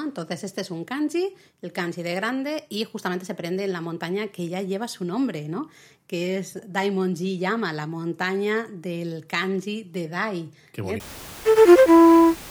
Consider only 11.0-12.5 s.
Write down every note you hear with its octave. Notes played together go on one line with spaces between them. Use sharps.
A4
A4
F4
C5
E4